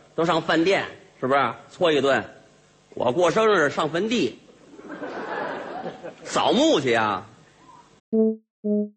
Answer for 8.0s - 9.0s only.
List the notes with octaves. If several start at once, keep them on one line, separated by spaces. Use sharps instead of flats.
A3
G#3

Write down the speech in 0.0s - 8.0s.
都上饭店，是不是搓一顿？我过生日上坟地，扫墓去呀。